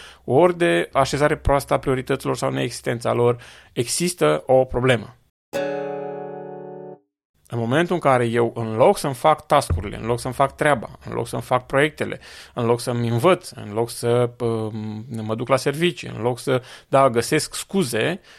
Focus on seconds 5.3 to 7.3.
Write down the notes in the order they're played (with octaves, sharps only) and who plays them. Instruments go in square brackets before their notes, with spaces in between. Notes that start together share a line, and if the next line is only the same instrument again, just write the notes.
[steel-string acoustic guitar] D3 F#3 G#4